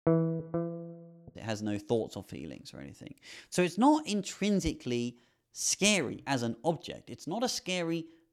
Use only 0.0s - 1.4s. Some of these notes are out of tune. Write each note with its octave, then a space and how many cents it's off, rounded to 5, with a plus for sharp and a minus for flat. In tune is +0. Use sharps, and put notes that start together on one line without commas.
E3 -10
E3 +40